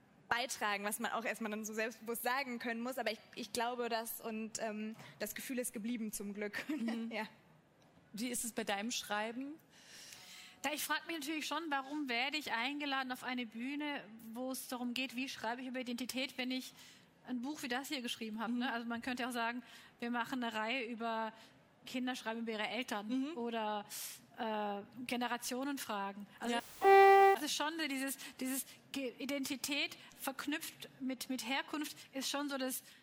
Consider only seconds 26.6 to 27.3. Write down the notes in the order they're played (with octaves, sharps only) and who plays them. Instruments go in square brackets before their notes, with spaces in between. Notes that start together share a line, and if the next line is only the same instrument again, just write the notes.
[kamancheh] G4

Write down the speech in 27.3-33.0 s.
das ist schon dieses, dieses Identität verknüpft mit, mit Herkunft ist schon so das,